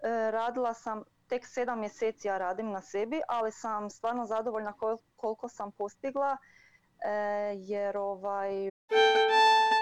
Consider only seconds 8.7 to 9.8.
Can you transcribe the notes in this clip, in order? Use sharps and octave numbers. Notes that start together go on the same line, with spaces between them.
A4 G5
A5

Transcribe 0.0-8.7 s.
radila sam, tek sedam mjeseci ja radim na sebi, ali sam stvarno zadovoljna kol- koliko sam postigla e, jer ovaj,